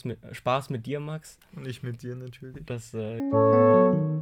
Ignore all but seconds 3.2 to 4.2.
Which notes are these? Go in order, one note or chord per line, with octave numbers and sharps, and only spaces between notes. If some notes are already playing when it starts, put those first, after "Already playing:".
Already playing: C#4
A2 A4 C#5
B3
F#3
D#3